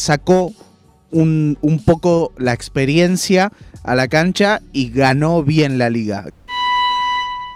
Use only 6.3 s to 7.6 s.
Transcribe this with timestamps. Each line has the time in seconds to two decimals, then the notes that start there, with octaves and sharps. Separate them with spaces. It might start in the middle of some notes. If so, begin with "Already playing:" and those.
6.50 B5